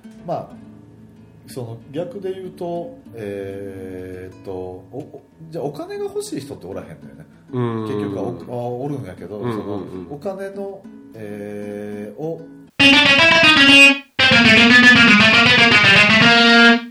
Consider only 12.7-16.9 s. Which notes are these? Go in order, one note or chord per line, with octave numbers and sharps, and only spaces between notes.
C#4
D4
C#4
E4
E4
D#4
C#4
C#4
C4
A#3
A3
A#3
B3
B3
A#3
G#3
A3
A#3
B3
A#3
G#3
G3
G#3
A3
A#3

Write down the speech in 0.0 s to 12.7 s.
まあその逆で言うとえーっとおおじゃあお金が欲しい人っておらへんのよね。うん。結局はおあおるんやけど、うんそのお金の、えーを